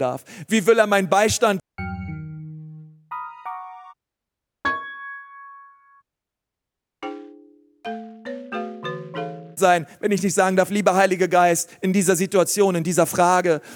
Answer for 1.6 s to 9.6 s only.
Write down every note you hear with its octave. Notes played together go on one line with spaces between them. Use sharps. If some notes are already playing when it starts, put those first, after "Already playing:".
E2 G2 F#3 G5 F6 C#7
D#3
A#5 B5 D#6 F6
F#5 A#5 C#6 D6
C#6 G#6
D4 E4 G#4 C5 G5
A3 A4 F5
B3 B4 C#5
A3 F#4 G#4 B4 F5
D3 E3 F#4 B4
E3 D#4 G#4 A4 F5